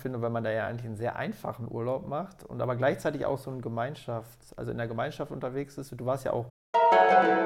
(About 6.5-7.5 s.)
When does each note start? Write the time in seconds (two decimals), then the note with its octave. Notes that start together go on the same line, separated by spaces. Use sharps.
6.74 A#4 E5 A#5
6.92 A4 C#5 F#5 G#5
7.09 B4 C5 F#5
7.22 E4 A4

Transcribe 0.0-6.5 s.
finde, weil man da ja eigentlich einen sehr einfachen Urlaub macht und aber gleichzeitig auch so eine Gemeinschaft, also in der Gemeinschaft unterwegs ist. Du warst ja auch